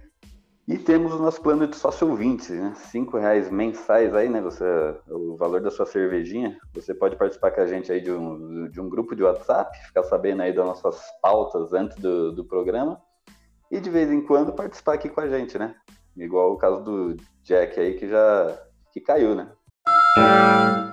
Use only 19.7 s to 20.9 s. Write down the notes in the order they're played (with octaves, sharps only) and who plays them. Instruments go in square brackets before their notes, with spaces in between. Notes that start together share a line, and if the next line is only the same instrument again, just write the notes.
[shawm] F5 [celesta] E6
[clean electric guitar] A2 [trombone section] G3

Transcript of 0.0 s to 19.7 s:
E temos o nosso plano de sócio ouvintes, né? Cinco reais mensais aí, né? Você, o valor da sua cervejinha. Você pode participar com a gente aí de um, de um grupo de WhatsApp, ficar sabendo aí das nossas pautas antes do, do programa. E de vez em quando participar aqui com a gente, né? Igual o caso do Jack aí que já que caiu, né?